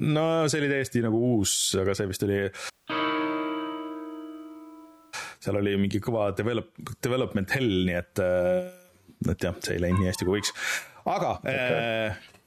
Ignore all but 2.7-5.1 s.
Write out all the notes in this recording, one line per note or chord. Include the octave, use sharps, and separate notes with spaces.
D#4 E4 A#4 C#5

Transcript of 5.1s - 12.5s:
seal oli mingi kõva develop, development hell, nii et. Äh, et jah, see ei läinud nii hästi kui võiks, aga okay. äh,